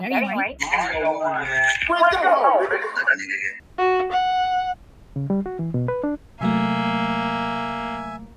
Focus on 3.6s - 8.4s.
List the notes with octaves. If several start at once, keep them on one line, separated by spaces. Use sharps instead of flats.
F#4
F#5
C#3
G3
F#4
E3
B2
B4
D4
C3 F#3 A3 A#3 E5 G#5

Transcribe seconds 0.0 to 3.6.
Ain't right.